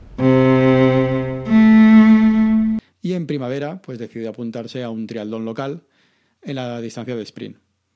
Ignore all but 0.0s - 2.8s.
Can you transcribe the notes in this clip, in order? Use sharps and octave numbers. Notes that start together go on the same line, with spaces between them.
C3
A3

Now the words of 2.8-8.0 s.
y en primavera pues decidió apuntarse a un triatlón local en la distancia de sprint.